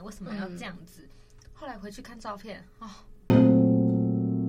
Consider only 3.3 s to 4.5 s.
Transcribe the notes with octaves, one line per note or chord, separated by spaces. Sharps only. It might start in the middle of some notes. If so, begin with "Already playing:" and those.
Already playing: A#2 F#3 A3 C4